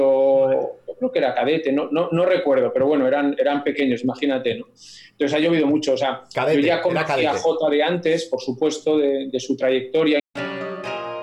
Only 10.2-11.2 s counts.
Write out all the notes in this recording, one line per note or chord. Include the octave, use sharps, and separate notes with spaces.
F#3 G3 C#4 D4 D5
D#5
A#2 A#4 C5 D#5 G#5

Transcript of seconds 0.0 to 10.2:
o creo que era cadete, no, no, no, recuerdo, pero bueno, eran, eran pequeños, imagínate, ¿no? Entonces ha llovido mucho, o sea, yo ya conocía a Jota de antes, por supuesto, de, su trayectoria,